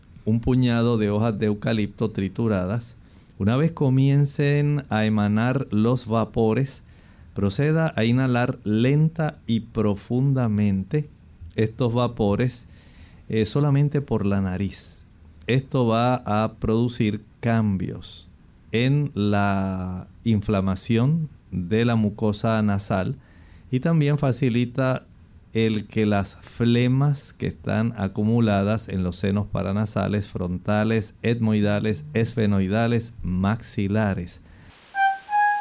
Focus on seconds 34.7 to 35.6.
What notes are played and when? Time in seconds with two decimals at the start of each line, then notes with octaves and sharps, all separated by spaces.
34.96 G5
35.29 G#5